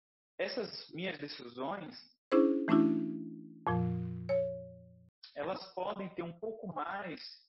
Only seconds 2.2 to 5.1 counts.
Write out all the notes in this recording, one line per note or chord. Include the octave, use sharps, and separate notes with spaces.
C#4 D4 E4 G#4 C5
E3 A3 C#4 D4 E4 F#4
F2 A#2 F3
C#5